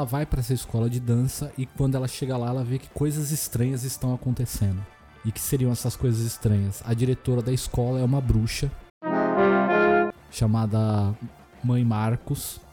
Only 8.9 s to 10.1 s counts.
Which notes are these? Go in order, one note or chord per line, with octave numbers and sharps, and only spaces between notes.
C3 F3 G#3 D#4
C3 G3 F4
G#2 F3 G#3 F4